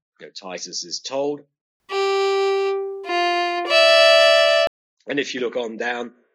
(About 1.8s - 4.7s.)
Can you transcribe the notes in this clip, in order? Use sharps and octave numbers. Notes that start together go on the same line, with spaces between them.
G4
F4
D5 E5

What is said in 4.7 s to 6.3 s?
And if you look on down